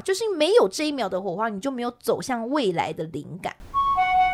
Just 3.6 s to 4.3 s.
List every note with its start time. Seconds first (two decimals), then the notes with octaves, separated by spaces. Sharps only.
3.74 C#6
3.97 F#5
4.17 F#5